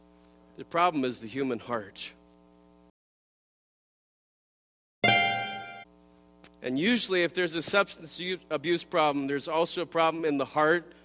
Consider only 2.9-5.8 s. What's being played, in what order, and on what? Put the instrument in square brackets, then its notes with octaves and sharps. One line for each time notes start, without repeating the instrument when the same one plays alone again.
[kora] F5 G5